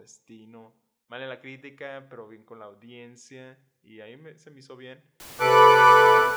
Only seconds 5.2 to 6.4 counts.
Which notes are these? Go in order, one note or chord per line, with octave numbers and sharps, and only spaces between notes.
C3 A4 B4 D6 F#6